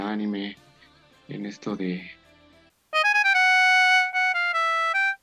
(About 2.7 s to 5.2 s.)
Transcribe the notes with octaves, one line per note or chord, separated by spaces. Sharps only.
D#5
G#5
G#5
G5
F#5
F#5
F5
E5
G5